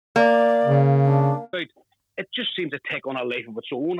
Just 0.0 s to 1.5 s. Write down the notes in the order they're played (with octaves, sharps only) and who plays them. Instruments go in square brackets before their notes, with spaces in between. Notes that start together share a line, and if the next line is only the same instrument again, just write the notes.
[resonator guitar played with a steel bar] A#3 [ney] D5
[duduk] C#3
[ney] D4